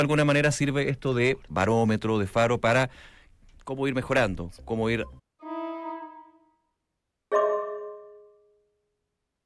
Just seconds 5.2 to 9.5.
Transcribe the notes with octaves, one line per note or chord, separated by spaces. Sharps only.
D#4 E4
G#4 C#5 D#5 E5 C6 D6